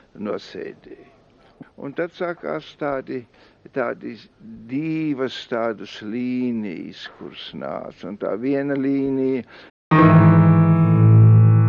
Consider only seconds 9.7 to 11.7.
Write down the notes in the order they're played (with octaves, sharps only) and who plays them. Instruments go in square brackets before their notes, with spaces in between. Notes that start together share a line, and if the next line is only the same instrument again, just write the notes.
[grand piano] D#3
[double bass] G#2 [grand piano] E3
[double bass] A2